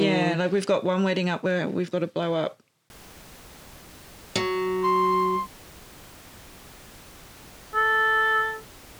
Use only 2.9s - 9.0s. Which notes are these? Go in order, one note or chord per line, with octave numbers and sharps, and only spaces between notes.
F#3
C6
A4